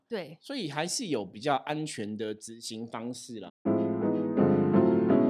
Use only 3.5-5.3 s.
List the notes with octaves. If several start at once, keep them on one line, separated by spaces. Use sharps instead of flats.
A2 F3 G#3 C4 E4
E3 G#3 B3 D#4
G2 D3 F3 G#3 C4
A2 F#3 A3 C4 F4
B2 G#3 C#4 E4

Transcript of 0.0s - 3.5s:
对，所以还是有比较安全的执行方式啦。